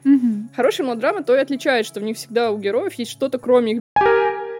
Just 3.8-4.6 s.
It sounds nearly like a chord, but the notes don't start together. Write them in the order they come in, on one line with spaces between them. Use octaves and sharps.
G#5 G4 A#4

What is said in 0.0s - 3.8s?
Мгм. Хорошие мелодрамы то и отличает, что в них всегда у героев есть что-то, кроме их